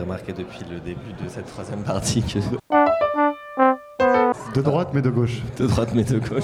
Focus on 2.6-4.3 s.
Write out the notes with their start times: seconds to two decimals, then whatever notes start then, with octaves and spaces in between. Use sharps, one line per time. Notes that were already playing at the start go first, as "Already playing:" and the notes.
2.72 D4 F#5
2.86 E5
3.01 D5
3.15 D4
3.58 C4
4.00 B3 C5
4.14 A4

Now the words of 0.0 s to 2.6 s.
remarquer depuis le début de cette troisième partie que...